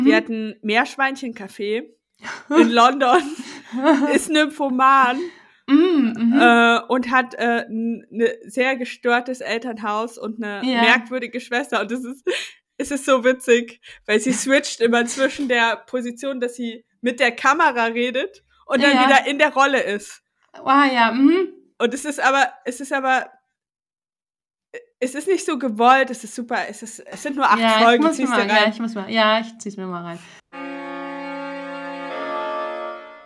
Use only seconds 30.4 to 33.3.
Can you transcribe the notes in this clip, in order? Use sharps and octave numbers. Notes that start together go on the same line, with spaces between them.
F3 C#4
A#3 D4 F4 A4 C#5 D#5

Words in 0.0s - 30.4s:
Die hat ein Meerschweinchencafé in London, ist nymphoman Mhm, mhm. äh, und hat äh, ein ne sehr gestörtes Elternhaus und eine Ja. merkwürdige Schwester. Und das ist, es ist so witzig, weil sie switcht immer zwischen der Position, dass sie mit der Kamera redet und dann Ja. wieder in der Rolle ist. Ah ja, mhm. Und es ist aber, es ist aber, es ist nicht so gewollt, es ist super, es ist, es sind nur acht ja, Folgen, ich muss mal, du ja, rein. ich muss mal, ja, ich zieh's mir mal rein.